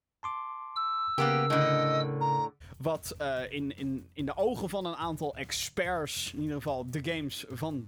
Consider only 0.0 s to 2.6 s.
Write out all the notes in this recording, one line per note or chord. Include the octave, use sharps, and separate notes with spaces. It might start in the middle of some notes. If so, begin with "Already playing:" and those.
A5 C6 D6
E6
C#3 A#3 B3 G4 A#4
A2 D3 D#5
A#5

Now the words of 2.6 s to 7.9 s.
wat in, in, in de ogen van een aantal experts, in ieder geval de games van